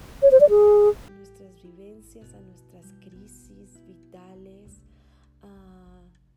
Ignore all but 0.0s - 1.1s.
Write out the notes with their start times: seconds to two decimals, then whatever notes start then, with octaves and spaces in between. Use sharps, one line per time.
0.22 C#5
0.32 C5
0.41 D5
0.50 G#4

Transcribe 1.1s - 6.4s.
nuestras vivencias, a nuestras crisis vitales, a